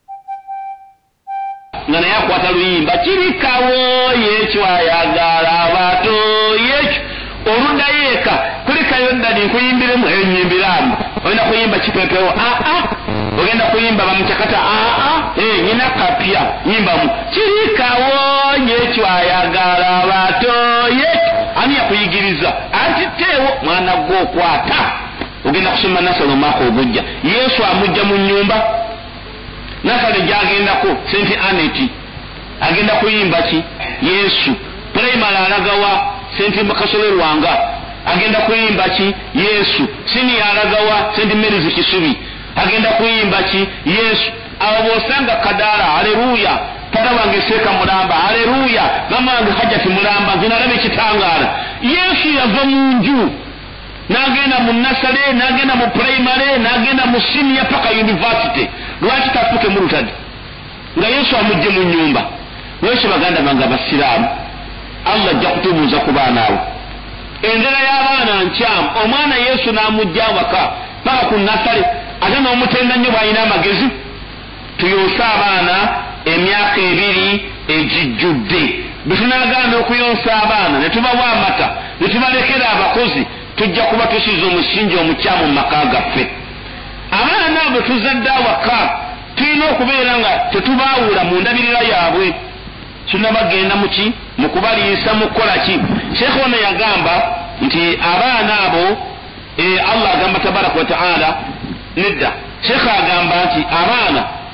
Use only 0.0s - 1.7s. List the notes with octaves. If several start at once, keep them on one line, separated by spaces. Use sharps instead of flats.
G5
G5
G5
G5